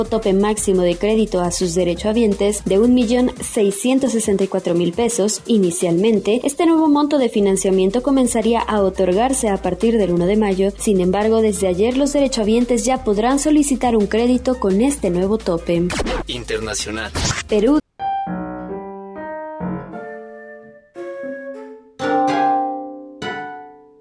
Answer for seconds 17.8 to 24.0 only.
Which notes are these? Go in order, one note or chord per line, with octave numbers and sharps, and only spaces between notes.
G5
B1
G3
D#4
F#1
A3 A4 D5 F5
F4 C#5
C4
A4
C4 D4 A#4
G4 C5 F5 G#5
A4 F#5 B5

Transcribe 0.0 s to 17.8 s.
tope máximo de crédito a sus derechohabientes de 1.664.000 pesos. Inicialmente, este nuevo monto de financiamiento comenzaría a otorgarse a partir del 1 de mayo. Sin embargo, desde ayer los derechohabientes ya podrán solicitar un crédito con este nuevo tope. Internacional. Perú